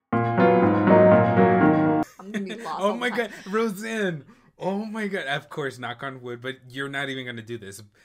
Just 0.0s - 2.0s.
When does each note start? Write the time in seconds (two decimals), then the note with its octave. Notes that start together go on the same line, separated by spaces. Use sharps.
0.13 A#2
0.38 F#3 B3 F4
0.62 G#2
0.87 F#3 A#3 D#4
1.11 A#2
1.37 F#3 A#3
1.61 D#3
1.86 A#3